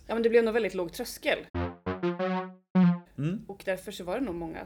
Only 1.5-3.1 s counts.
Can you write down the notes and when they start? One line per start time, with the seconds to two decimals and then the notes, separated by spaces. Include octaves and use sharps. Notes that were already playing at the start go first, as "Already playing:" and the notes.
1.54 F2
1.86 F#2
2.03 F3
2.19 F#3
2.75 F#3
2.83 F3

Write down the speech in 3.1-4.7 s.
Mm. Och därför så var det nog många